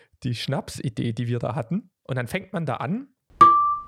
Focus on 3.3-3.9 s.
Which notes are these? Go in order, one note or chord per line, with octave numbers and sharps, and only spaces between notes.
D6